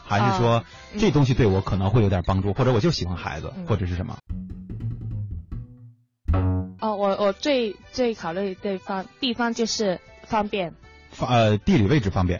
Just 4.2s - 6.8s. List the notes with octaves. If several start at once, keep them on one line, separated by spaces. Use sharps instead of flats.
F#2
F#2
G#2
A2
B2
A2
G#2
E2
B2
E2
F#2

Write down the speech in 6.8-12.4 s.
哦，我我最最考虑对方地方就是方便，方呃地理位置方便。